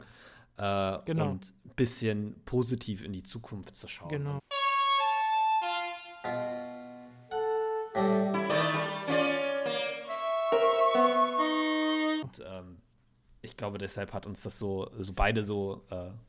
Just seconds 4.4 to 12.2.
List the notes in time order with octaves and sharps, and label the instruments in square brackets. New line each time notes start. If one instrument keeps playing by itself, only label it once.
[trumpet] C#5
A5
F4
[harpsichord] B2 F4
[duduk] A4 [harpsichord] F#5
[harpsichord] A2 G3 A4 [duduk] G4
[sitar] E4
D#3 A3 D5
G3
C#4 F4 D5
A#3
[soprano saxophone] E5 [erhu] C#6
[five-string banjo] A#4 C5
B3
[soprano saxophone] D#4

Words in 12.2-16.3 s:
Und ähm, ich glaube, deshalb hat uns das so, so beide so äh,